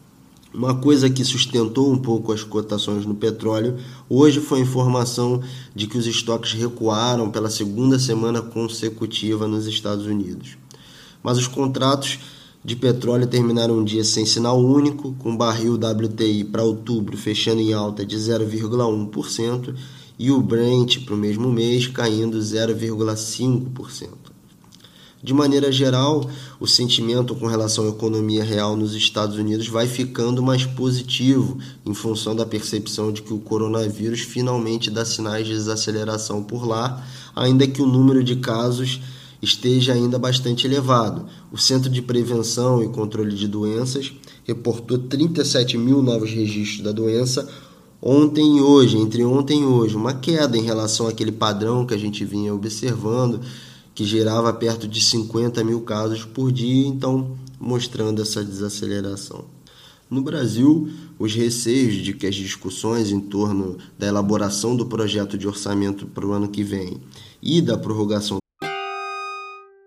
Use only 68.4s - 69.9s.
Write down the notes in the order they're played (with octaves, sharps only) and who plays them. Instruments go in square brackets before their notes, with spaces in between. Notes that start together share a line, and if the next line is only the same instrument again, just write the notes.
[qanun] G4 F5 F#5 [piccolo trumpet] D#6